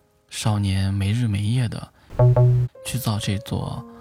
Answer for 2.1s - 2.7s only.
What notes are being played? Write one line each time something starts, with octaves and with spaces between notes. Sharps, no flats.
B2
B2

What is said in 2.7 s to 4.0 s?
去造这座